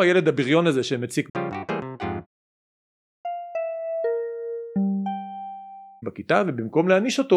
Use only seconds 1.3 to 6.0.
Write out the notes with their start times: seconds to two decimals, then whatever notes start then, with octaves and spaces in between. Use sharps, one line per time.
1.35 C#3 F3 G3 F4 G4
1.51 G2 F#4 G4
1.69 E3 G3 A3 A#3 G#4 C5
1.82 C3
2.00 F2 G#2 F4 G4 F#5
3.25 F5
3.55 E5
4.04 A#4
4.76 G3
5.06 G5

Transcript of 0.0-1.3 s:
הילד הבריון הזה שמציק